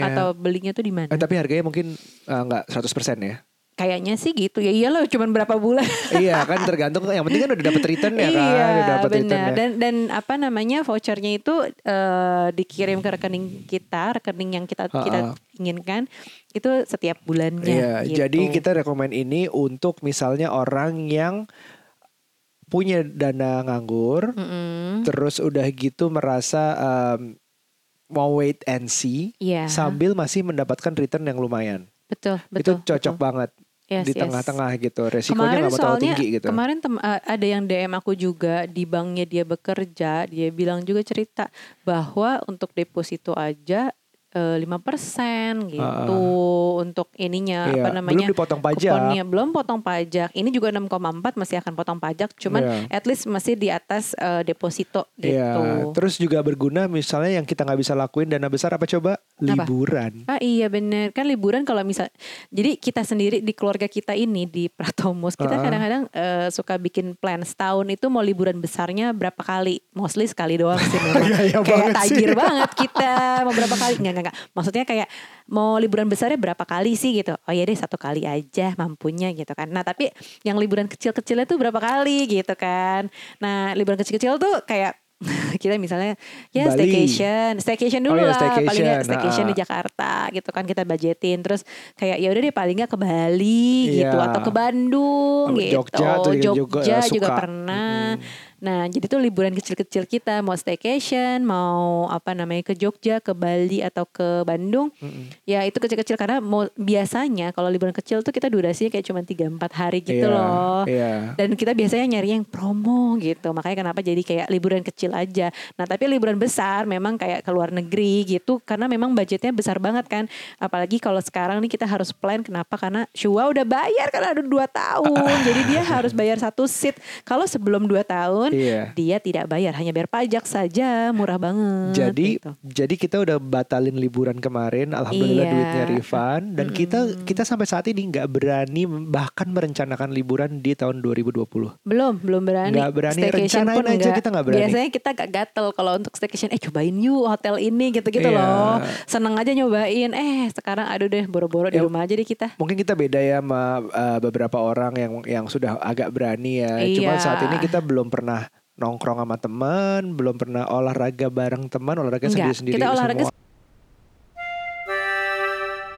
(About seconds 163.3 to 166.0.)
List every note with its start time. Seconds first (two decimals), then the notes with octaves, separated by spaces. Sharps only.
164.36 F5
164.87 G4 D5 E6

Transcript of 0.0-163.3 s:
atau belinya tuh di mana Eh, tapi harganya mungkin eh, enggak 100% ya. Kayaknya sih gitu ya iyalah cuman berapa bulan iya kan tergantung yang penting kan udah dapat return ya kan, iya udah dapat return benar ya. dan dan apa namanya vouchernya itu eh, dikirim ke rekening kita rekening yang kita kita Ha-ha. inginkan itu setiap bulannya Iya, gitu. jadi kita rekomend ini untuk misalnya orang yang punya dana nganggur, Mm-mm. terus udah gitu merasa em, mau wait and see, Iya. sambil masih mendapatkan return yang lumayan. betul betul itu cocok betul. banget Yes, di yes. tengah-tengah gitu. Resikonya Kemarin nggak terlalu soalnya tinggi gitu. kemarin tem- uh, ada yang DM aku juga di banknya dia bekerja, dia bilang juga cerita bahwa untuk deposito aja eh, lima persen gitu untuk ininya Iya, apa namanya belum dipotong pajak. kuponnya belum potong pajak. Ini juga 6,4 masih akan potong pajak, cuman Iya. at least masih di atas eh, deposito Iya, gitu. terus juga berguna misalnya yang kita nggak bisa lakuin dana besar apa coba liburan. Ah iya bener. Kan liburan kalau misal jadi kita sendiri di keluarga kita ini di Pratomos kita kadang-kadang eh, suka bikin plan setahun itu mau liburan besarnya berapa kali? Mostly sekali doang sih memang. Kayak banget sih. tajir banget kita mau berapa kali? Nggak nggak nggak. Maksudnya kayak mau liburan besarnya berapa kali sih gitu? Oh ya deh satu kali aja mampunya gitu kan. Nah tapi yang liburan kecil-kecilnya tuh berapa kali gitu kan. Nah liburan kecil-kecil tuh kayak kita misalnya ya Bali. staycation staycation Oh dulu iya, lah paling staycation. nggak staycation Ah. di Jakarta gitu kan kita budgetin terus kayak ya udah deh paling nggak ke Bali gitu Iya. atau ke Bandung Sama gitu Jogja tuh juga- juga Jogja juga, suka. pernah Mm-mm. Nah jadi tuh liburan kecil-kecil kita mau staycation mau apa namanya ke Jogja ke Bali atau ke Bandung Mm-mm. ya itu kecil-kecil. Karena mau biasanya kalau liburan kecil tuh kita durasinya kayak cuma 3-4 hari gitu Iya, loh. Iya. dan kita biasanya nyari yang promo gitu. Makanya kenapa jadi kayak liburan kecil aja. Nah tapi liburan besar memang kayak ke luar negeri gitu karena memang budgetnya besar banget kan. Apalagi kalau sekarang nih kita harus plan kenapa? Karena Shua udah bayar karena ada dua tahun. Jadi dia harus bayar satu seat. Kalau sebelum dua tahun Iya. dia tidak bayar hanya bayar pajak saja murah banget Jadi gitu. jadi kita udah batalin liburan kemarin, alhamdulillah Iya. duitnya refund dan kita kita sampai saat ini nggak berani bahkan merencanakan liburan di tahun 2020. belum belum berani Nggak berani, Staycation rencanain aja nggak. kita nggak berani. biasanya kita gak gatel kalau untuk staycation eh cobain yuk hotel ini gitu-gitu Iya. loh seneng aja nyobain eh sekarang aduh deh boro-boro di rumah aja deh kita Mungkin kita beda ya sama uh, beberapa orang yang yang sudah agak berani ya. Cuma Iya. saat ini kita belum pernah nongkrong sama teman, belum pernah olahraga bareng teman, olahraga sendiri-sendiri kita olahraga semua.